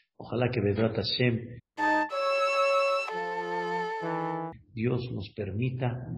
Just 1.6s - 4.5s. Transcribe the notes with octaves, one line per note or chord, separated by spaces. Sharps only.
G#2 D#4 A5
C#5 E6
F3 A4
D#3 E3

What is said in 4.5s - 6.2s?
Dios nos permita